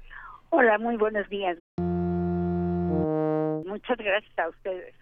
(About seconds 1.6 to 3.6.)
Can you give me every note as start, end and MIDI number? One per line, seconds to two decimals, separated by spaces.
1.78 3.04 41
1.78 3.04 53
2.89 3.60 51